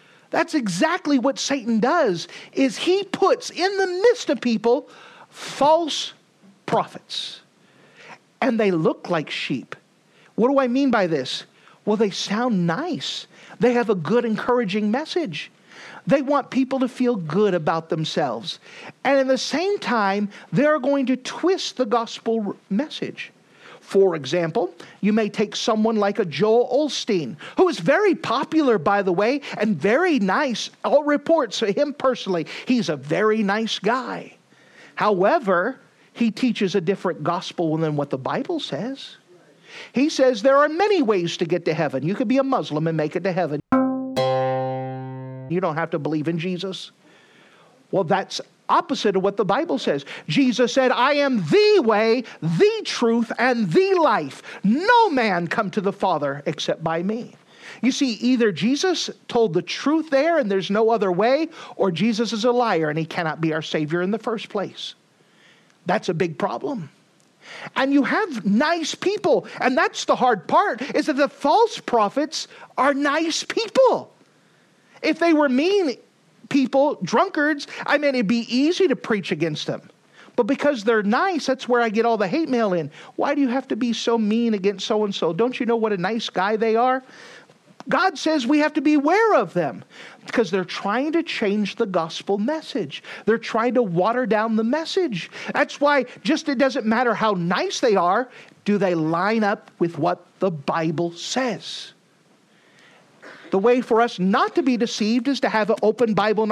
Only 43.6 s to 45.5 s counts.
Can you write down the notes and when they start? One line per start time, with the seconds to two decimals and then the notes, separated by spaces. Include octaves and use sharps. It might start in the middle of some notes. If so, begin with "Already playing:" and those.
43.72 C4
44.17 C3 E5 C6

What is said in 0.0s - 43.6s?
That's exactly what Satan does is he puts in the midst of people false prophets. And they look like sheep. What do I mean by this? Well, they sound nice. They have a good, encouraging message. They want people to feel good about themselves. And at the same time, they're going to twist the gospel message. For example, you may take someone like a Joel Osteen, who is very popular, by the way, and very nice. All reports of him personally, he's a very nice guy. However, he teaches a different gospel than what the Bible says. He says there are many ways to get to heaven. You could be a Muslim and make it to heaven.